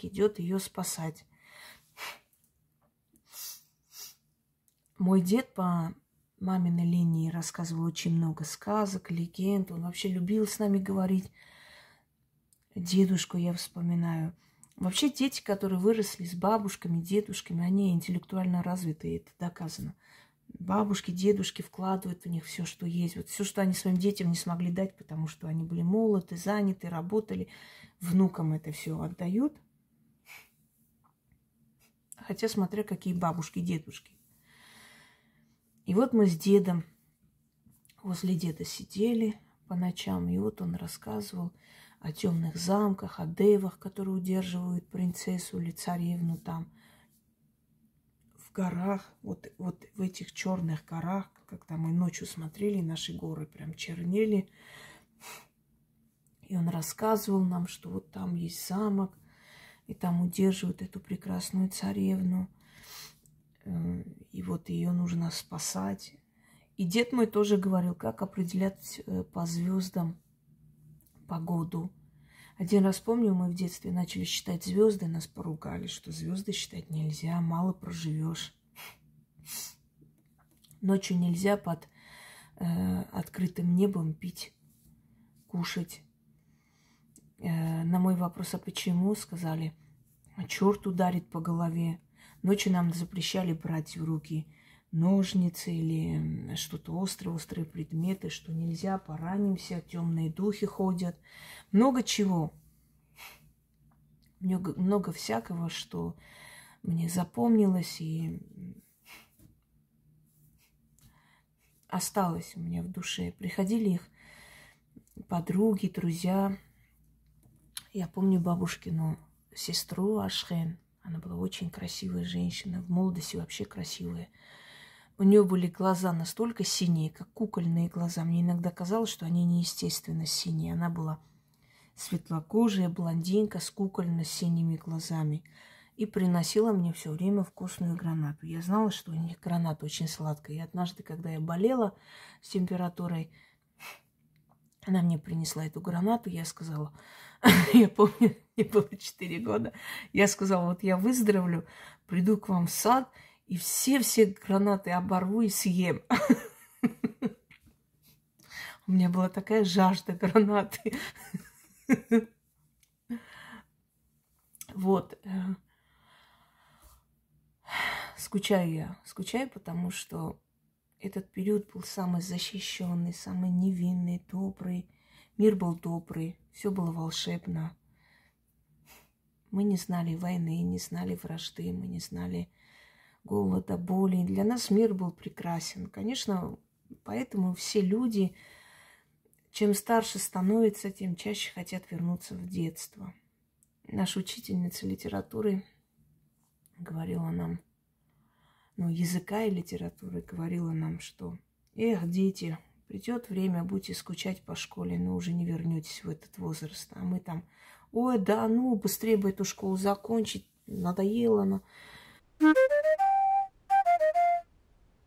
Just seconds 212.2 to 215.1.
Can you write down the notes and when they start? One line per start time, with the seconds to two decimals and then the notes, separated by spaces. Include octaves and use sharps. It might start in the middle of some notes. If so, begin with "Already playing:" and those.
212.41 D#4
212.55 C5
212.70 D5
212.83 D#5
212.99 G5
213.70 G5
213.85 F5
214.00 D#5
214.14 F5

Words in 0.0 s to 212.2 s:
идет ее спасать. Мой дед по маминой линии рассказывал очень много сказок, легенд. Он вообще любил с нами говорить. Дедушку я вспоминаю. Вообще дети, которые выросли с бабушками, дедушками, они интеллектуально развиты, это доказано. Бабушки, дедушки вкладывают в них все, что есть. Вот все, что они своим детям не смогли дать, потому что они были молоды, заняты, работали. Внукам это все отдают. Хотя смотря какие бабушки, дедушки. И вот мы с дедом возле деда сидели по ночам, и вот он рассказывал о темных замках, о девах, которые удерживают принцессу или царевну там в горах, вот, вот в этих черных горах, когда мы ночью смотрели, наши горы прям чернели. И он рассказывал нам, что вот там есть замок, и там удерживают эту прекрасную царевну. Э, и вот ее нужно спасать. И дед мой тоже говорил, как определять э, по звездам погоду. Один раз помню, мы в детстве начали считать звезды, нас поругали, что звезды считать нельзя, мало проживешь. Ночью нельзя под э, открытым небом пить, кушать. Э, на мой вопрос, а почему, сказали, черт ударит по голове. Ночью нам запрещали брать в руки ножницы или что-то острые, острые предметы, что нельзя, поранимся, темные духи ходят. Много чего. Много, много всякого, что мне запомнилось и осталось у меня в душе. Приходили их подруги, друзья. Я помню бабушкину сестру Ашхен. Она была очень красивая женщина, в молодости вообще красивая. У нее были глаза настолько синие, как кукольные глаза. Мне иногда казалось, что они неестественно синие. Она была светлокожая, блондинка с кукольно-синими глазами. И приносила мне все время вкусную гранату. Я знала, что у них граната очень сладкая. И однажды, когда я болела с температурой, она мне принесла эту гранату, я сказала, я помню, мне было 4 года, я сказала, вот я выздоровлю, приду к вам в сад– и все-все гранаты оборву и съем. У меня была такая жажда гранаты. Вот. Э, скучаю я. Скучаю, потому что этот период был самый защищенный, самый невинный, добрый. Мир был добрый, все было волшебно. Мы не знали войны, не знали вражды, мы не знали голода, боли. Для нас мир был прекрасен. Конечно, поэтому все люди, чем старше становятся, тем чаще хотят вернуться в детство. Наша учительница литературы говорила нам, ну, языка и литературы говорила нам, что «Эх, дети, придет время, будете скучать по школе, но уже не вернетесь в этот возраст». А мы там «Ой, да ну, быстрее бы эту школу закончить, надоело она».